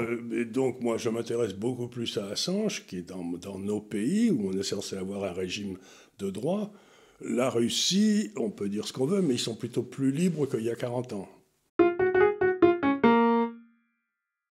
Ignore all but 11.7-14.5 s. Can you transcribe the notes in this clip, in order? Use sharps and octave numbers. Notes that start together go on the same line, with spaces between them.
F4
F#4
F#4
G#4
F#4
F4
C#4
A#3